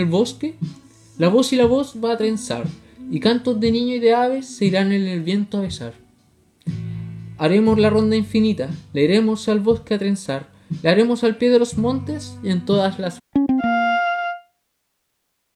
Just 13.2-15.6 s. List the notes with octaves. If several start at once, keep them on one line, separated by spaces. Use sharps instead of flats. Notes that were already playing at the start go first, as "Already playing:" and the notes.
C#4
C4
A#3 F5